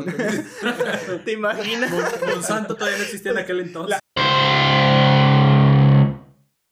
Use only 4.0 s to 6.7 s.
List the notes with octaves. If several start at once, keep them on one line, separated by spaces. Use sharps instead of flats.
C#2 C5